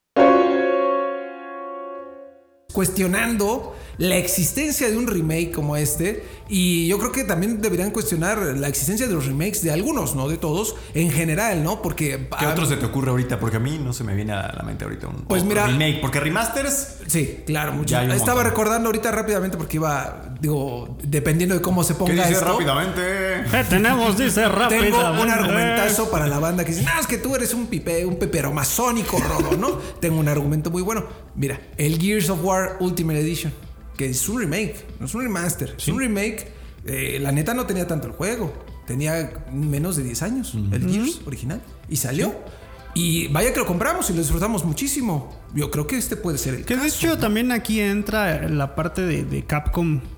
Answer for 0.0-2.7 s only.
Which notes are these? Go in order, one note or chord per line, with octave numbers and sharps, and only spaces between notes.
C#4 F4 F#4 C5 C#5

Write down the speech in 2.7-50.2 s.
cuestionando la existencia de un remake como este. Y yo creo que también deberían cuestionar la existencia de los remakes de algunos, no de todos, en general, ¿no? Porque... ¿Qué ah, otro se te ocurre ahorita? Porque a mí no se me viene a la mente ahorita un Pues mira- remake. Porque remasters. Sí, claro, mucho. Estaba montón. recordando ahorita rápidamente porque iba, digo, dependiendo de cómo se ¿Qué ponga dice esto. rápidamente? Eh, tenemos, dice rápido. Tengo un argumentazo para la banda que dice, no, es que tú eres un pipe, un pepero masónico, Rodo, ¿no? Tengo un argumento muy bueno. Mira, el Gears of War Ultimate Edition, que es un remake, no es un remaster, es un remake. Eh, la neta no tenía tanto el juego, tenía menos de 10 años, el Gears original, y salió. Y vaya que lo compramos y lo disfrutamos muchísimo. Yo creo que este puede ser el Que de caso. hecho también aquí entra la parte de, de Capcom.